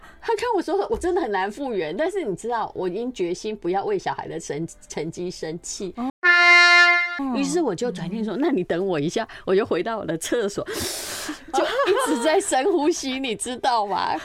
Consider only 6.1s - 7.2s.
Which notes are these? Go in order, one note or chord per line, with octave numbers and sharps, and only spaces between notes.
F4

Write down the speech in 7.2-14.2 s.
于是我就转念说：“那你等我一下。”我就回到我的厕所，就一直在深呼吸，你知道吗？